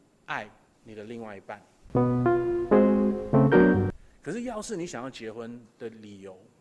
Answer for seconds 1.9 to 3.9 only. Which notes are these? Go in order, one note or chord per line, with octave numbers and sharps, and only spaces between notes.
B2 B3
F4
G#3 C4 F#4 G#4 C5
C#3 A3 C4
F#3 B3 D4 F#4 A#4 G6
G2